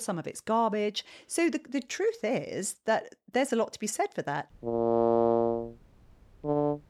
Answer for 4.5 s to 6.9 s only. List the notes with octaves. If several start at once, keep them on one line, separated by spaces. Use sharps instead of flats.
A#2
D3